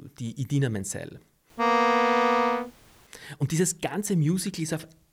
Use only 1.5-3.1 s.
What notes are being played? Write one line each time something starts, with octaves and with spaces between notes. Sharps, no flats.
A#3 B3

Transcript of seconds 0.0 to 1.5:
die Idina Menzel.